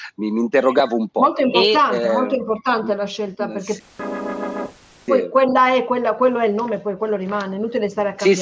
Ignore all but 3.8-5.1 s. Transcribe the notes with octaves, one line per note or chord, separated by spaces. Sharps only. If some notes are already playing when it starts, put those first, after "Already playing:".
G3 G#3 B3 C#4 E4 G#4